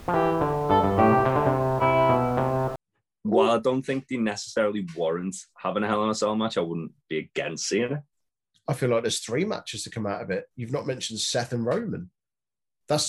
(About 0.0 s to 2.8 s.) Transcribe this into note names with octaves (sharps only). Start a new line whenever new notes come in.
F3
E3 G4
D3
G2 A4
G2
A2 G4
C3
C3
D3
C3
C3 E4
B2
C3